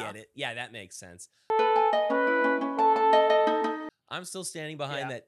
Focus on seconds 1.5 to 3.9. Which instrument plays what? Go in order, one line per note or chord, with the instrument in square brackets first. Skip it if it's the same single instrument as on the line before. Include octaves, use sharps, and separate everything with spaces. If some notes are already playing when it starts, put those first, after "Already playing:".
Already playing: [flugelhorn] A4
[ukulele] B4
G#5
D#5
[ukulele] C#4 [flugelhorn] B4
[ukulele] E4
C#4
C#4
[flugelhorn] A4 [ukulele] A5
[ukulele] A5
D#5
D#5
D#4
D#4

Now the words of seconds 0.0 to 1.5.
get it. Yeah, that makes sense.